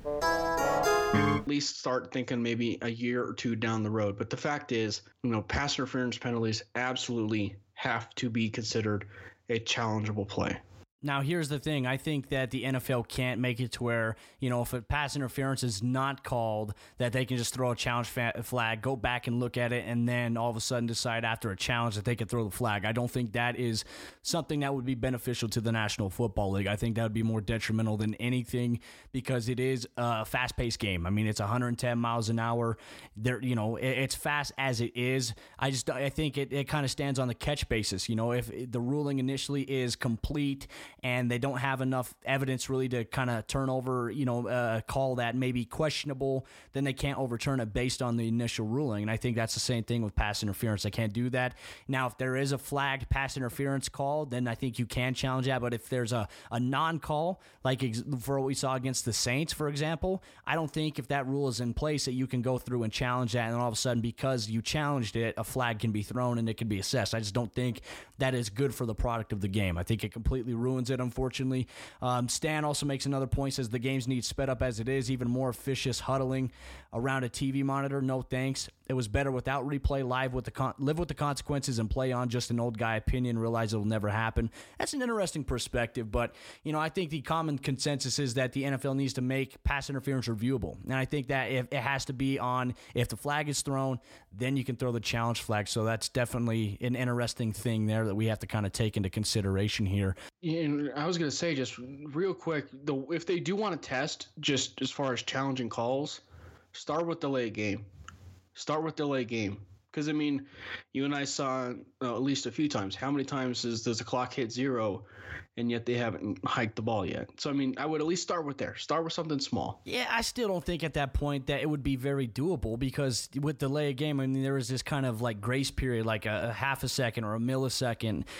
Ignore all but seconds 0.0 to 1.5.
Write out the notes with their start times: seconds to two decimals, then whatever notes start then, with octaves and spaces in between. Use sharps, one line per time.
0.05 D3
0.22 G#2 E3 E4
0.58 G#2 D3 C#4 A#4
0.83 F4 G#4 F5
1.13 G#2 D3 C6 C#6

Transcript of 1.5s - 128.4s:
least start thinking maybe a year or two down the road. But the fact is, you know, pass interference penalties absolutely have to be considered a challengeable play. Now, here's the thing. I think that the NFL can't make it to where, you know, if a pass interference is not called, that they can just throw a challenge flag, go back and look at it, and then all of a sudden decide after a challenge that they could throw the flag. I don't think that is something that would be beneficial to the National Football League. I think that would be more detrimental than anything because it is a fast paced game. I mean, it's 110 miles an hour. There, you know, it's fast as it is. I just, I think it, it kind of stands on the catch basis. You know, if the ruling initially is complete, and they don't have enough evidence really to kind of turn over, you know, a call that may be questionable, then they can't overturn it based on the initial ruling. And I think that's the same thing with pass interference. They can't do that. Now, if there is a flagged pass interference call, then I think you can challenge that. But if there's a, a non call, like for what we saw against the Saints, for example, I don't think if that rule is in place that you can go through and challenge that. And all of a sudden, because you challenged it, a flag can be thrown and it can be assessed. I just don't think that is good for the product of the game. I think it completely ruins it, unfortunately. Um, Stan also makes another point, says the games need sped up as it is, even more officious huddling around a TV monitor. No thanks. It was better without replay, live with the con- live with the consequences, and play on just an old guy opinion. Realize it'll never happen. That's an interesting perspective, but you know I think the common consensus is that the NFL needs to make pass interference reviewable, and I think that if it has to be on if the flag is thrown, then you can throw the challenge flag. So that's definitely an interesting thing there that we have to kind of take into consideration here. And I was going to say just real quick, the if they do want to test just as far as challenging calls, start with delay game Start with delay game. Because I mean, you and I saw uh, at least a few times. How many times is, does the clock hit zero, and yet they haven't hiked the ball yet? So I mean, I would at least start with there. Start with something small. Yeah, I still don't think at that point that it would be very doable because with delay a game, I mean, there is this kind of like grace period, like a, a half a second or a millisecond.